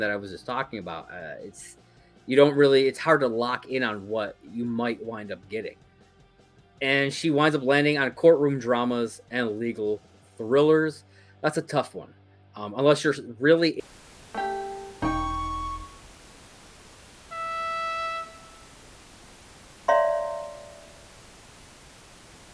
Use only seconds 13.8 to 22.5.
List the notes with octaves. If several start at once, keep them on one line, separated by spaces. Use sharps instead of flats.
A3 G4
E1 D#4 G5 C#6
E5
C#5 D5 E5 F5 A#5 C6